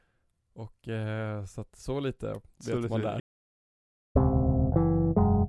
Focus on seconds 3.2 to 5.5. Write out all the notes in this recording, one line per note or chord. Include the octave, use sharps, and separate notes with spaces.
D#1 C#2 C3
F#1 E3
E1 F#2 G#3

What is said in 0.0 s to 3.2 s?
Och så så att så lite vet så man där.